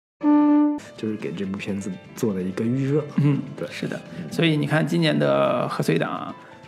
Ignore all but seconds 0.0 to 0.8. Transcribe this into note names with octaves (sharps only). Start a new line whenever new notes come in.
D4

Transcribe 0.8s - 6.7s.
就是给这部片子做的一个预热。嗯，对。是的。所以你看今年的贺岁档，